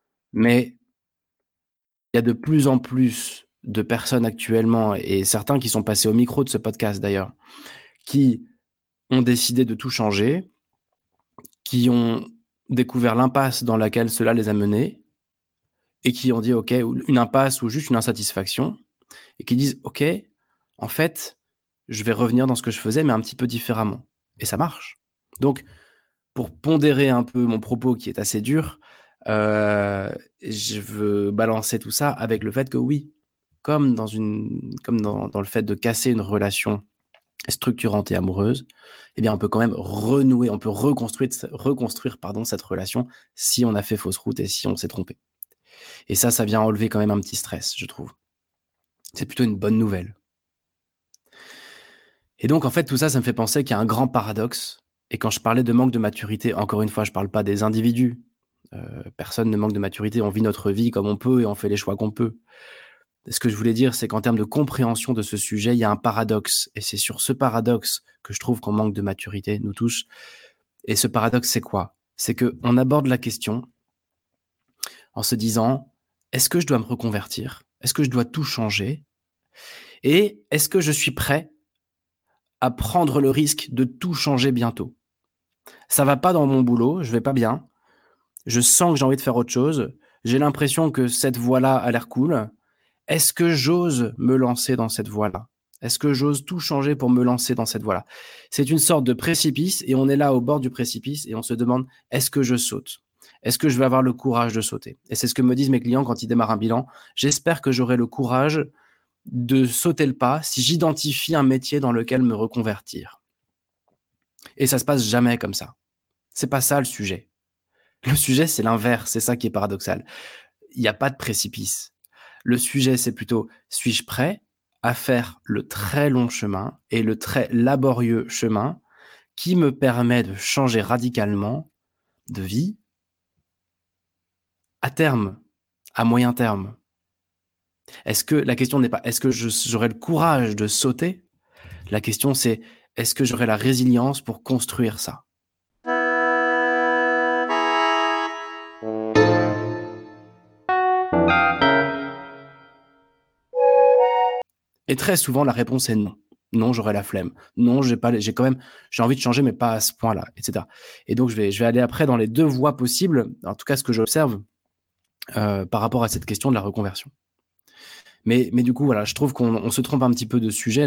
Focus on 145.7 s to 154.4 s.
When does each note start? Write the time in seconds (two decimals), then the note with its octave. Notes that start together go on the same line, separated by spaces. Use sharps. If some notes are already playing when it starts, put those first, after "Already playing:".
145.87 B3 E4
147.49 E4 G#4 A#5 B5 C#6
148.82 A2
149.16 A2 F3 D#4 A4
150.69 F#4
151.12 F2 E3 D4
151.28 F5 G5 D#6
151.61 C#3 A#4 E5 G6
153.55 B4 C#5 G#5
153.98 F#5 A#5